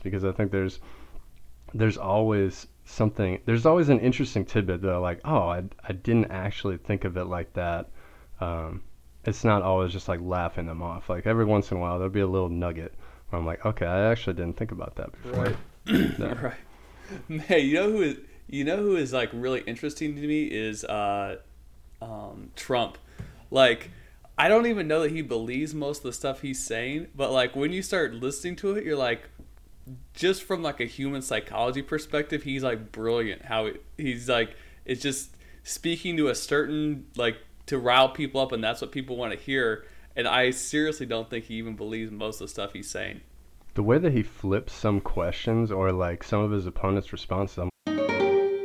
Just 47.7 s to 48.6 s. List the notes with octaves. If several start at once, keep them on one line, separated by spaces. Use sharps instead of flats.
D#4
C#5
A#4
G4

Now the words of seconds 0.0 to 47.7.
Because I think there's there's always something there's always an interesting tidbit that like oh I, I didn't actually think of it like that um, it's not always just like laughing them off like every once in a while there'll be a little nugget i'm like okay i actually didn't think about that before Right. Yeah. right. Man, you know who is you know who is like really interesting to me is uh, um, Trump. Like, I don't even know that he believes most of the stuff he's saying, but like when you start listening to it, you're like, just from like a human psychology perspective, he's like brilliant. How it, he's like, it's just speaking to a certain like to rile people up, and that's what people want to hear. And I seriously don't think he even believes most of the stuff he's saying. the way that he flips some questions or like some of his opponents responses i'm